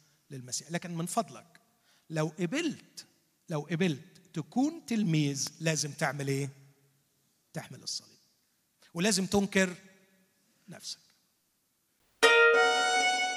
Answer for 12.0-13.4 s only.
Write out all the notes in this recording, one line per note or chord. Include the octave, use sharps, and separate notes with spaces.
A#4 D#5 F5
F#5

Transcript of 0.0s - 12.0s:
للمسيح. لكن من فضلك لو قبلت لو قبلت تكون تلميذ لازم تعمل إيه؟ تحمل الصليب. ولازم تنكر نفسك.